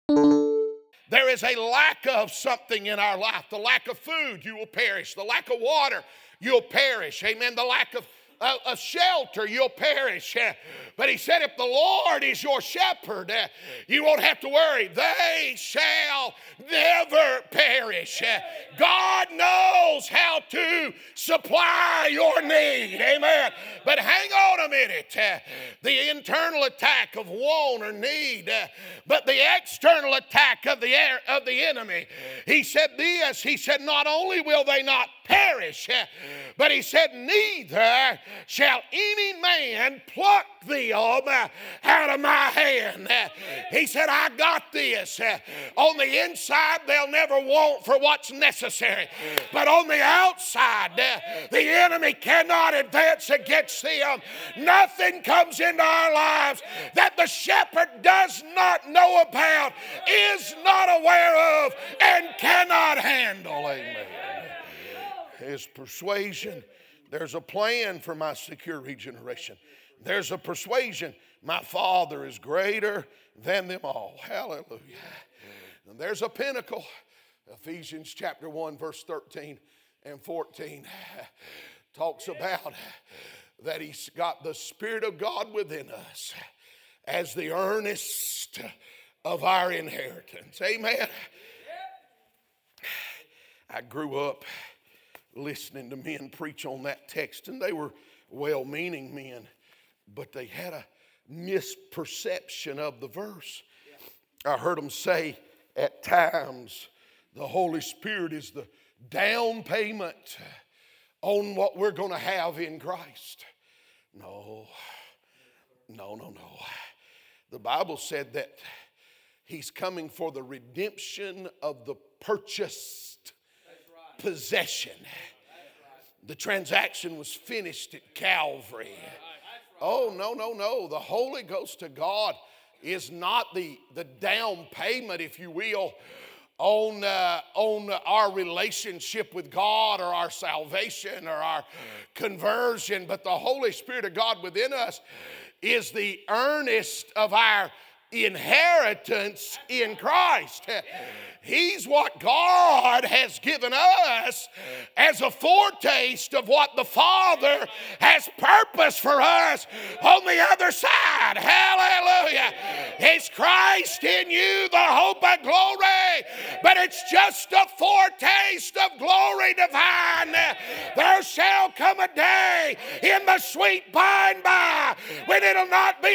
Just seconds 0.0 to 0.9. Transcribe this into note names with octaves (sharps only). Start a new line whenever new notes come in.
D4
A4
D4
A4